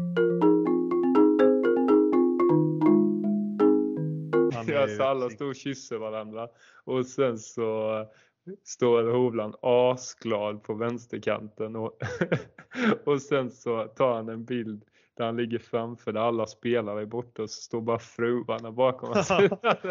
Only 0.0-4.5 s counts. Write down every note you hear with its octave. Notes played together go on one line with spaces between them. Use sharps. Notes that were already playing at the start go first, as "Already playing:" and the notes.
Already playing: F3
F4 A#4
F3
D#4 G#4
C4 F4
F4
C4
D#4 G#4
C4 G#4 C5
F4 A#4
C4
D#4 G#4
C4 F4
F4
D#3 D#4
D#4
G#3 F4
G#3
C4 D#4 G#4
D#3
C4 F4 A#4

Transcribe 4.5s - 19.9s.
Han Ja, så alla stod och kysste varandra. Och sen så står Hovland asglad på vänsterkanten. Och, och sen så tar han en bild där han ligger framför där alla spelare är borta och så står bara fruarna bakom oss.